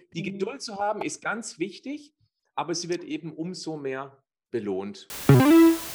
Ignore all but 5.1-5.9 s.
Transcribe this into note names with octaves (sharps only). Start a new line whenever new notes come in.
C#3
B2
C4
D4
E4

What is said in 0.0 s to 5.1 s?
die mhm. Geduld zu haben ist ganz wichtig, aber sie wird eben umso mehr belohnt.